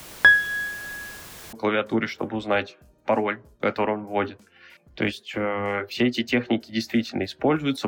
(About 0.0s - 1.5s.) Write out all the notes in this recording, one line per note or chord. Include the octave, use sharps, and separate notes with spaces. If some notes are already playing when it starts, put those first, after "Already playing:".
G#6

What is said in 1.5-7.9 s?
клавиатуре, чтобы узнать пароль, который он вводит. То есть э, все эти техники действительно используются.